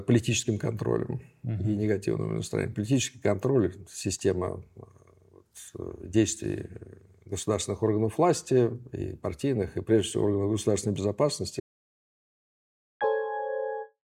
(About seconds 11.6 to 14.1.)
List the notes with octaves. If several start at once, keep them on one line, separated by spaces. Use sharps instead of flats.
A4 C5 C#5 G#5 G#6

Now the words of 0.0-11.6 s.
политическим контролем угу. и негативным настроением. Политический контроль, система действий государственных органов власти и партийных, и прежде всего органов государственной безопасности,